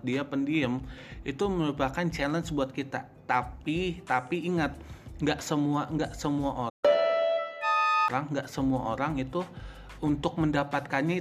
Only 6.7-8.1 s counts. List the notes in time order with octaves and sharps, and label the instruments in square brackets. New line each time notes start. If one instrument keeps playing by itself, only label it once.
[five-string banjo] D5 [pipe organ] E5
[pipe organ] A5 D#6